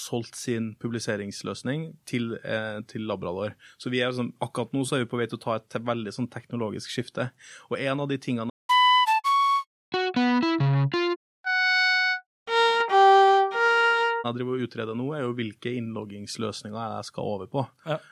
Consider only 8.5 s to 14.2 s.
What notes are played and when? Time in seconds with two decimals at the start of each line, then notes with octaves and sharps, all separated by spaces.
8.69 B5
9.07 A5
9.25 C#6
9.94 F#4
10.16 B3
10.43 E4
10.60 C#3
10.94 F4
11.46 F#5
12.50 A#4
12.91 G4
13.54 A#4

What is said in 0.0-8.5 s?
solgt sin publiseringsløsning til, eh, til Labrador. Så vi er sånn, akkurat nå så er vi på vei til å ta et veldig sånn teknologisk skifte. Og en av de tingene